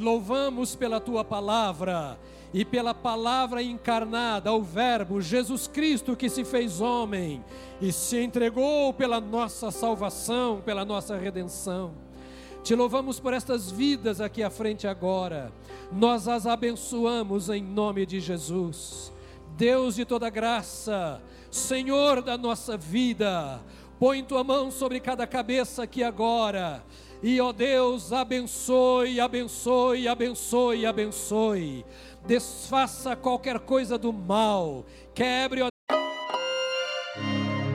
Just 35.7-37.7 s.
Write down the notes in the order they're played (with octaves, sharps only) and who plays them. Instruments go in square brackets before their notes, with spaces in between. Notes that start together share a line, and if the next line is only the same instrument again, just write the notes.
[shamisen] C#4 F4 D#5 [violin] B5
[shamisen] F3 B5 [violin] C5 F6
[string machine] D5 F5 F#6
[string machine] G#2 C#3 G#3 [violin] A#5 C6